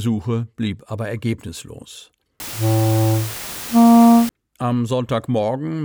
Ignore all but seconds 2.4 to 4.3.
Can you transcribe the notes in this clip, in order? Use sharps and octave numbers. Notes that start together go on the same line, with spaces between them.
A2
A#3